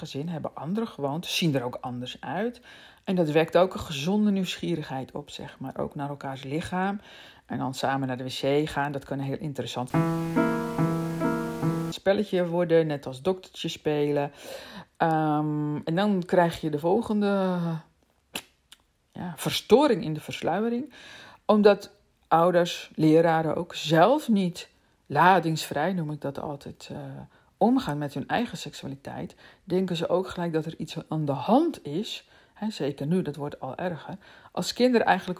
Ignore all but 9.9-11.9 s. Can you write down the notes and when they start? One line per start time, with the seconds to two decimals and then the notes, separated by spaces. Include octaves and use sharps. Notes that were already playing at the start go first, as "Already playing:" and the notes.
9.94 E3
10.36 A#3 E4
10.78 E3
11.21 A#3 E4
11.62 E3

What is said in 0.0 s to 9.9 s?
gezin, hebben andere gewoontes, zien er ook anders uit. En dat wekt ook een gezonde nieuwsgierigheid op, zeg maar. Ook naar elkaars lichaam. En dan samen naar de wc gaan. Dat kan een heel interessant